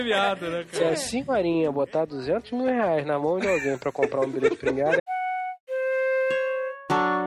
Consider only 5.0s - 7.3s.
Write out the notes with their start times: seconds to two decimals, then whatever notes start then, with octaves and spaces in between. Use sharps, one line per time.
5.08 F#5
5.69 C5
6.30 C#5
6.90 F#3 D4 A4 C#6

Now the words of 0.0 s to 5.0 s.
premiado, né, Se cara? a senhorinha botar 200 mil reais na mão de alguém pra comprar um bilhete premiado,